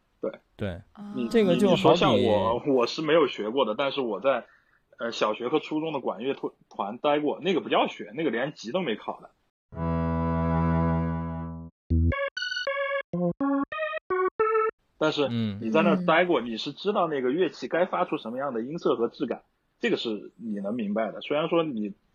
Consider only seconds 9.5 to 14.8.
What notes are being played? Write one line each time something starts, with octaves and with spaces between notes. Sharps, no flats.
E2 E3
E2
C#5
F#6
C#5
F3
C#4
D#5
F#4
A4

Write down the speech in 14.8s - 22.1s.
但是你在那儿待过，你是知道那个乐器该发出什么样的音色和质感，这个是你能明白的。虽然说你